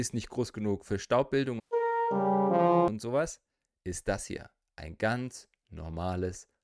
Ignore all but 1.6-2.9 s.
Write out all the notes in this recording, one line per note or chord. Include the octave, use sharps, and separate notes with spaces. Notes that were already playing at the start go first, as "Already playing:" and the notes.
A#4
C#3 G3
C#3 E3 F3